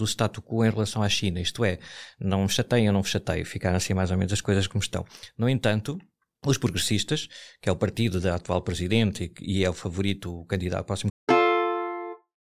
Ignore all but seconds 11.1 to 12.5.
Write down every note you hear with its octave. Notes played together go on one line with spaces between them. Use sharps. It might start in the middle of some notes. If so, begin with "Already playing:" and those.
F4 A4